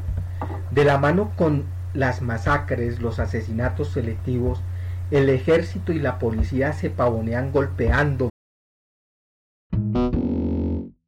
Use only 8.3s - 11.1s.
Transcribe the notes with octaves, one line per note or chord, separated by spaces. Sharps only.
A2 G#3
D1 B2
F#1 E2